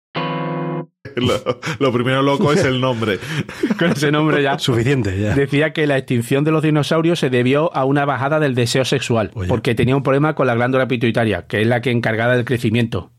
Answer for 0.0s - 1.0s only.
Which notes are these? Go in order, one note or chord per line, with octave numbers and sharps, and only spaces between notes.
D#3 F3 C4 F4 B4 C#5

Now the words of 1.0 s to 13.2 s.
lo, lo primero loco es el nombre. Con ese nombre ya. Suficiente, ya. Decía que la extinción de los dinosaurios se debió a una bajada del deseo sexual, Oye. porque tenía un problema con la glándula pituitaria, que es la que encargada del crecimiento.